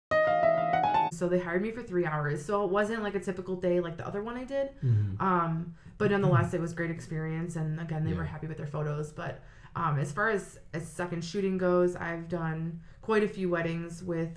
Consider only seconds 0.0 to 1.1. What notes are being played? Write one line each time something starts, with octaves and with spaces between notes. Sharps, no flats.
D#5
F5
E5
F5
F#5
G#5
A5